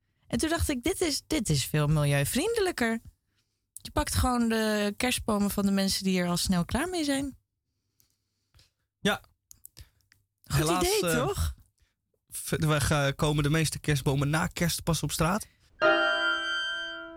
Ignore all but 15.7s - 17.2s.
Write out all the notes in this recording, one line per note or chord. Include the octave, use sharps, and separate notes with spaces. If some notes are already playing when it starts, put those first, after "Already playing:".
E4 G4 D#5 F6 G6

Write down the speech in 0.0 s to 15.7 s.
En toen dacht ik, dit is, dit is veel milieuvriendelijker. Je pakt gewoon de kerstbomen van de mensen die er al snel klaar mee zijn. Ja. Goed Helaas, idee, eh, toch? we gaan- komen de meeste kerstbomen na kerst pas op straat.